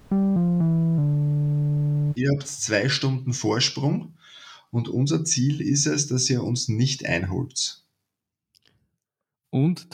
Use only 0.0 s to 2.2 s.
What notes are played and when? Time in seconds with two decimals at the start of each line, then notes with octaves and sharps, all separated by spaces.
0.11 G3
0.36 F3
0.60 E3
0.98 D3